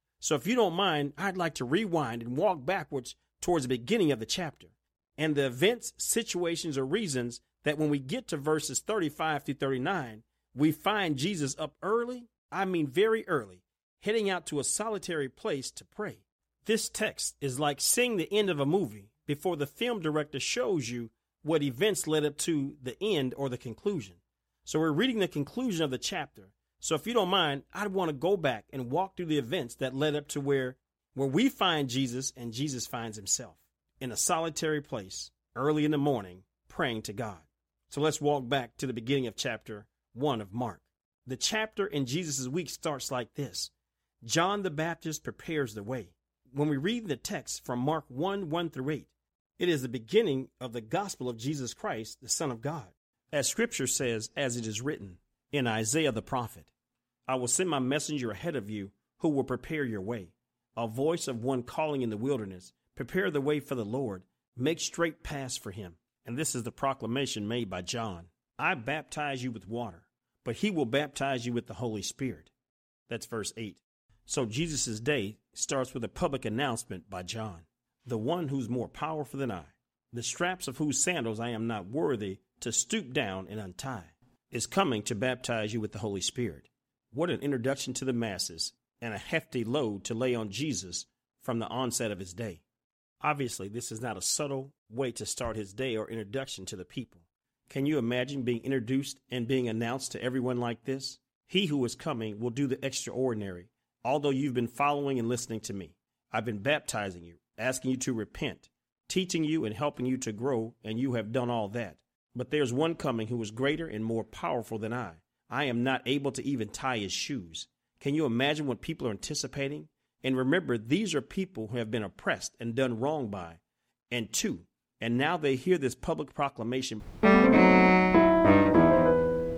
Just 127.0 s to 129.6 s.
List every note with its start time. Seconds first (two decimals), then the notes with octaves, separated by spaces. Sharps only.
127.23 G3 A3
127.34 B3
127.44 C4
127.53 F#3 D#4
128.14 E4
128.45 G2 D#4
128.75 E2 E4
128.90 C5
129.05 B4